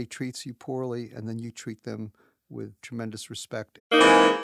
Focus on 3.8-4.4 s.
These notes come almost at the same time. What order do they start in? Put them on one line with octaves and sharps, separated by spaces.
A#3 D#4 C4 E3 G#3